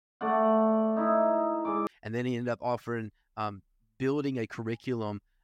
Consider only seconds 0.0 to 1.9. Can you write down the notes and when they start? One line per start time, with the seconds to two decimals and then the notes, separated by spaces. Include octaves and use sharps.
0.21 A3 D5 F#5
0.97 D#4 E4
1.65 G#3 D5 G#5 D6